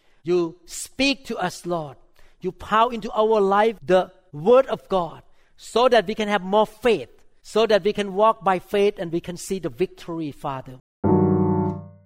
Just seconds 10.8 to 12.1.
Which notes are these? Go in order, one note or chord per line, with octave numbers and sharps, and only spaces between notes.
G2 D#3 F#3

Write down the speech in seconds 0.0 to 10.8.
You speak to us, Lord. You pound into our life the word of God so that we can have more faith so that we can walk by faith and we can see the victory, Father.